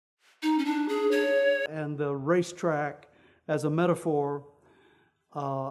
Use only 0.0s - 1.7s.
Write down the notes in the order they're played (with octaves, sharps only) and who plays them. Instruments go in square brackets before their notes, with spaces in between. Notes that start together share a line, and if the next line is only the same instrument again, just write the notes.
[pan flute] D#4
C#4
D4
G#4
C#5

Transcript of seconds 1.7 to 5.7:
and the racetrack as a metaphor, uh,